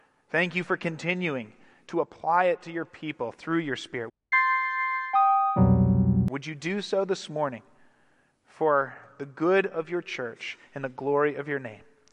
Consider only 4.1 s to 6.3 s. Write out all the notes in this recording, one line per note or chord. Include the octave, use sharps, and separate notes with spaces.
C6 G6 A6 C7
G5 D#6
C2 F2 B2 F#3 G3